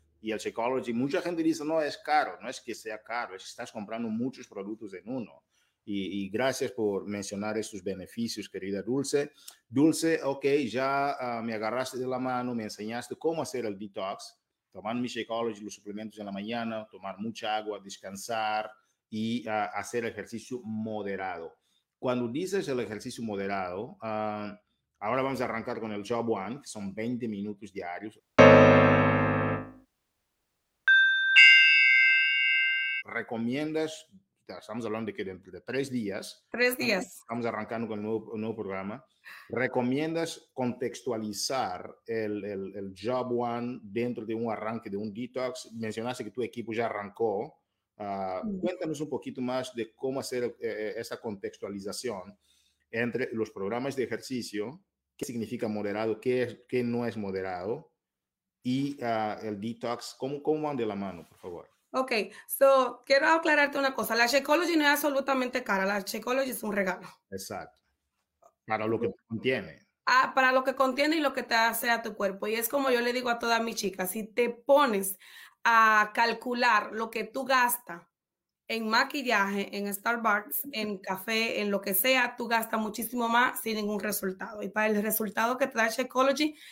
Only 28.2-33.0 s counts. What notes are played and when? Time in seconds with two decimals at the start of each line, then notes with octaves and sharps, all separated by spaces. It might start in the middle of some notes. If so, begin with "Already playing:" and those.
28.38 G#1 B3 A4 C5 C#5 D#5
30.88 G6
31.36 C7 C#7 E7 F7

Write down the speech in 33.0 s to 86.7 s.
¿Recomiendas estamos hablando de que dentro de tres días. Tres días. Estamos arrancando con el nuevo, nuevo programa. ¿Recomiendas contextualizar el, el, el, Job One dentro de un arranque de un detox? Mencionaste que tu equipo ya arrancó. Uh, cuéntanos un poquito más de cómo hacer eh, esa contextualización entre los programas de ejercicio, qué significa moderado, qué, es, qué no es moderado, y uh, el detox, ¿cómo, ¿cómo van de la mano, por favor? Ok, so quiero aclararte una cosa. La Shakeology no es absolutamente cara, la Shakeology es un regalo. Exacto. Para lo que contiene. Ah, para lo que contiene y lo que te hace a tu cuerpo. Y es como yo le digo a todas mis chicas, si te pones a calcular lo que tú gastas en maquillaje, en Starbucks, en café, en lo que sea, tú gastas muchísimo más sin ningún resultado. Y para el resultado que te da Shakeology